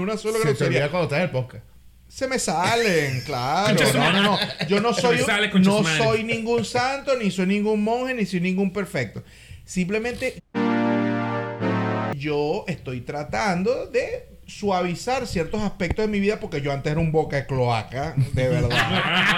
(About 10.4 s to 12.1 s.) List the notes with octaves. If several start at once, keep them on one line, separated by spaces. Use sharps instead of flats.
A#2 G3 A#3 D4
A2 F#3 A3 C4 D#4